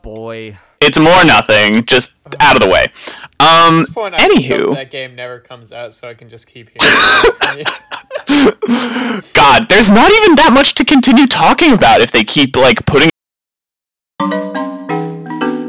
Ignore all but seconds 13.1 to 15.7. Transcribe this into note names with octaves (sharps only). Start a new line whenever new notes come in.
F#3 G3 D4 C6 D6
B4 D#5 B5
C4 C#4 D#5 A#5 C6
E3 D#4 G#4 F#5 G5
B3 D#4
B3 C4 D4 F#4 A4 B4